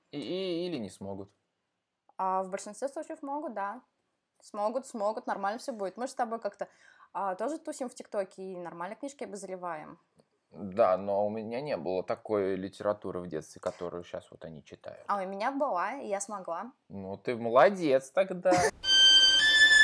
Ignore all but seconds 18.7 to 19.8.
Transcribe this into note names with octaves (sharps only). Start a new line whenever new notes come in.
G6
A6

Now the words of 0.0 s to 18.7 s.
И, и, или не смогут. А в большинстве случаев могут, да. Смогут, смогут, нормально все будет. Мы же с тобой как-то а, тоже тусим в ТикТоке и нормально книжки обозреваем. Да, но у меня не было такой литературы в детстве, которую сейчас вот они читают. А у меня была, и я смогла. Ну, ты молодец тогда.